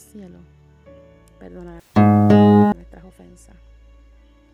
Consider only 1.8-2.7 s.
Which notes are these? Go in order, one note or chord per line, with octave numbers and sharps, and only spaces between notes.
G#2
G#3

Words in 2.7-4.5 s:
nuestras ofensas.